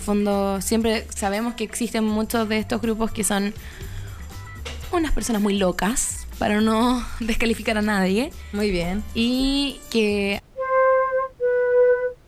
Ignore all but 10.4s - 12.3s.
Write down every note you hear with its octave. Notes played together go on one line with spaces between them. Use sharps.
C5
B4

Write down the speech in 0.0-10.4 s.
fondo siempre sabemos que existen muchos de estos grupos que son unas personas muy locas, para no descalificar a nadie, Muy bien. y que